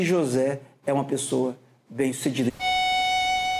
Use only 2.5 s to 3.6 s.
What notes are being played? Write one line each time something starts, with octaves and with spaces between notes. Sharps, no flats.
F#5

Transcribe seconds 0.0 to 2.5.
José é uma pessoa bem-sucedida.